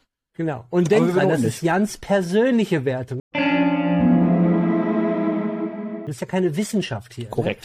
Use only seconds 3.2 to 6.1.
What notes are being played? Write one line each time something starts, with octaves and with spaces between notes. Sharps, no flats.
F3 C#4 D4
F#3 G#3 A3 B3 E4